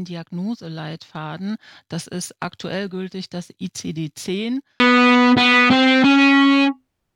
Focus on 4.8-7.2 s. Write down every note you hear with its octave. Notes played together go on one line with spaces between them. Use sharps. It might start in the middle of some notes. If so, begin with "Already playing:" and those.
Already playing: B3
B3
C4
C#4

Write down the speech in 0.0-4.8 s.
Diagnoseleitfaden, das ist aktuell gültig das ICD-10,